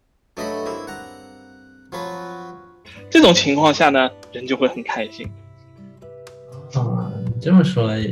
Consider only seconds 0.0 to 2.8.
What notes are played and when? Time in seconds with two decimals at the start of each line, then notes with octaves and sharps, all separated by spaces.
0.37 G2 F#3 A3 D#5 B5
0.66 A#3 C4 E4 A4
0.87 F#5 A#5
1.92 F3 F#3 F4 B4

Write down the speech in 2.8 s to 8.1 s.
这种情况下呢，人就会很开心。啊，你这么说